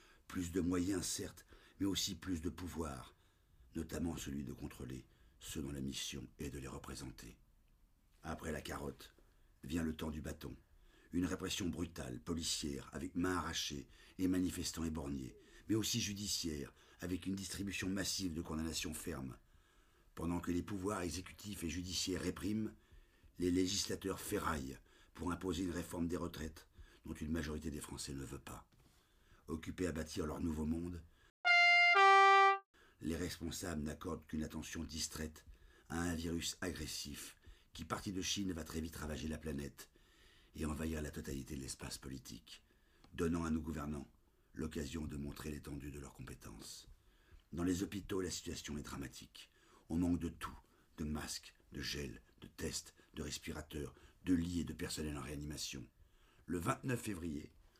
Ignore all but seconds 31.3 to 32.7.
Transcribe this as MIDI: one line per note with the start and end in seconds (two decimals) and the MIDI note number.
31.46 31.90 77
31.96 32.52 67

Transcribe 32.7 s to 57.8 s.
les responsables n'accordent qu'une attention distraite à un virus agressif qui, parti de Chine, va très vite ravager la planète et envahir la totalité de l'espace politique, donnant à nos gouvernants l'occasion de montrer l'étendue de leurs compétences. Dans les hôpitaux, la situation est dramatique. On manque de tout, de masques, de gel, de tests, de respirateurs, de lits et de personnel en réanimation. Le 29 février,